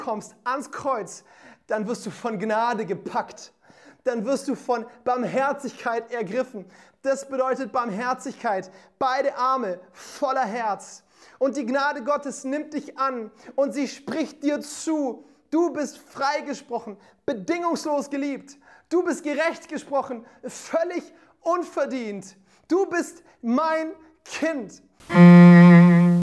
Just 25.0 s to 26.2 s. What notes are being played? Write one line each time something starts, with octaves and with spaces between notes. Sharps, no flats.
F3